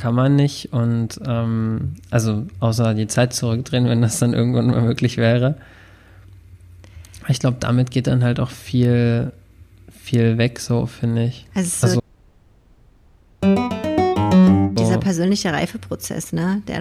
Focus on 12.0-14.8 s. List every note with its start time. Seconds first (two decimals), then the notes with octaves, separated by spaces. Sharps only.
13.43 G3
13.56 B3
13.71 A3
13.84 D#4
13.98 F#4
14.16 G#2
14.31 F#3
14.47 G2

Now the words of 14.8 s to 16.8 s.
dieser persönliche Reifeprozess, ne, der